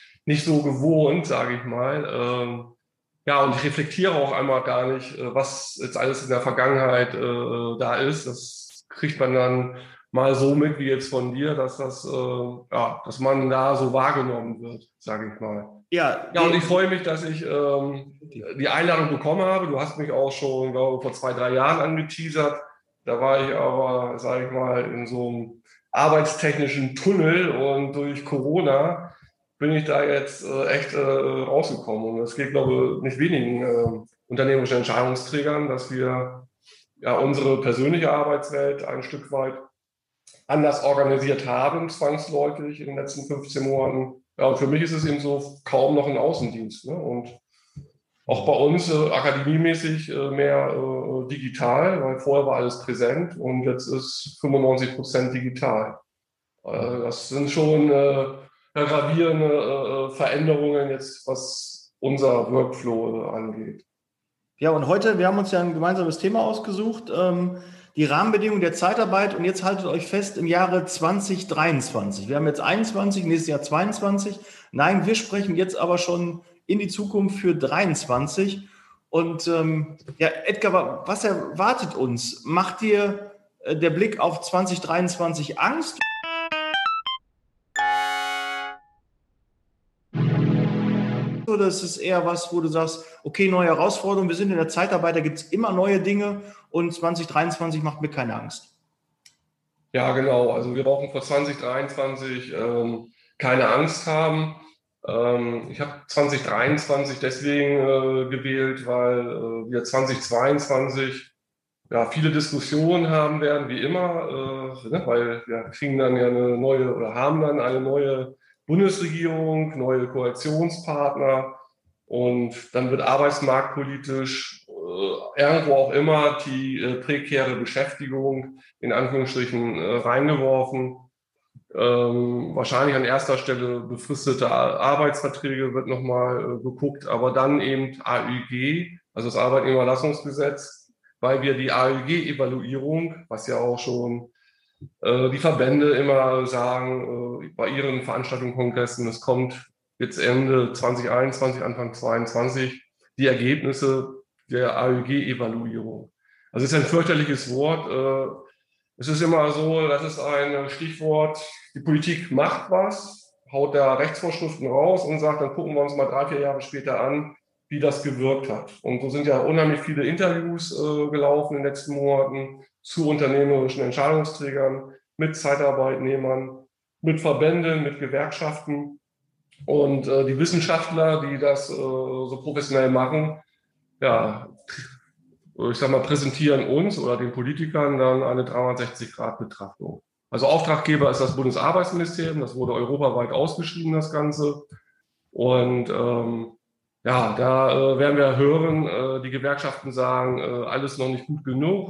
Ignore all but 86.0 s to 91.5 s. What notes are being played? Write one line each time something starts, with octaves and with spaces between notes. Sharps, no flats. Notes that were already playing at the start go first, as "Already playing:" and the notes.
A5
E4
D#4
G5
E6
C6
C#4 G#4 F#5 G#5 A6
B2 D3 E3 G#3